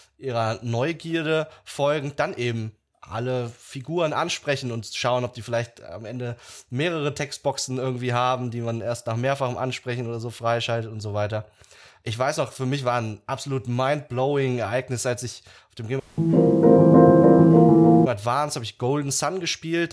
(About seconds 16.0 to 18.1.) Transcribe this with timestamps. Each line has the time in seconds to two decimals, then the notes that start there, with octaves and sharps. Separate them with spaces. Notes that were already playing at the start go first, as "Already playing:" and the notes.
16.18 E3
16.33 G3 C4 F4 A#4
16.47 E3
16.63 G3 C4 F4 A#4
16.78 E3
16.92 G3 C4 F4 A#4
17.08 E3
17.23 G3 C4 F4 A#4
17.39 E3
17.53 A#3 F4 A#4
17.69 E3
17.84 A#3 F4 A#4